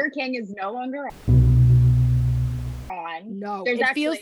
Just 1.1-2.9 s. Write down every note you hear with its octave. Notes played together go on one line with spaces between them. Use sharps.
C2 B2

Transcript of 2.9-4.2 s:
on. No, There's it feels